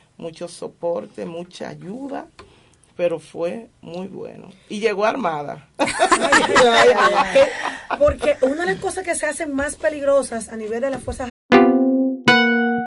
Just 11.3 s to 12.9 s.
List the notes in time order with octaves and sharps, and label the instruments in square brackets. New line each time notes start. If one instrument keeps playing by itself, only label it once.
[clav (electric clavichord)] B3 F4 G4 [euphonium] C4
[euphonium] A#3 [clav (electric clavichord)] B4 [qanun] F#5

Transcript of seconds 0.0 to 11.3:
mucho soporte, mucha ayuda, pero fue muy bueno. Y llegó armada. Que- Porque una de las cosas que se hacen más peligrosas a nivel de las Fuerzas